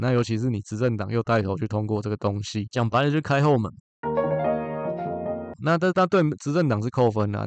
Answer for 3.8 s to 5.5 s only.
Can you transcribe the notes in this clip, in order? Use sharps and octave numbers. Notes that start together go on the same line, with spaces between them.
D#2 A#4
C#5
D#3
C#5
F5
D#2 D#5
D#2
F3 D#5
F5
F2
F2 D#5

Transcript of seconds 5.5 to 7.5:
那这那对执政党是扣分的。